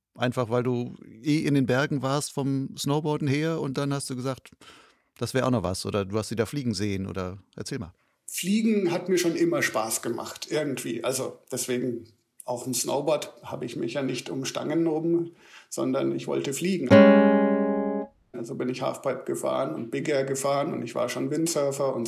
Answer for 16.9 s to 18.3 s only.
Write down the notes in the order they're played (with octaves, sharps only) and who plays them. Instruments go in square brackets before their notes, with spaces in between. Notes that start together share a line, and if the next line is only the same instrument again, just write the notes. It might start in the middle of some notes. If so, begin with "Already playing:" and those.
[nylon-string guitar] G3 G#3 C#4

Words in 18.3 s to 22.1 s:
Also bin ich Halfpipe gefahren und Big Air gefahren und ich war schon Windsurfer und